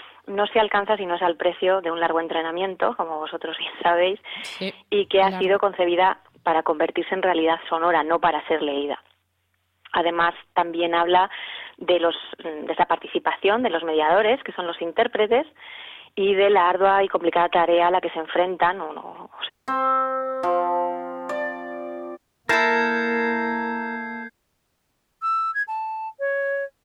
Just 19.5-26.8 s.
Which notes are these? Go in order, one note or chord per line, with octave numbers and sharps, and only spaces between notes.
C4
F3
D5
A#3 E4 A4 A#4 A5 G6 G#6 C7
E6
G#6
A5
C#5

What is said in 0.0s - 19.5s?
no se alcanza si no es al precio de un largo entrenamiento, como vosotros bien sabéis, Sí. y que ha sido concebida para convertirse en realidad sonora, no para ser leída. Además, también habla de, los, de esa participación de los mediadores, que son los intérpretes, y de la ardua y complicada tarea a la que se enfrentan o, no, os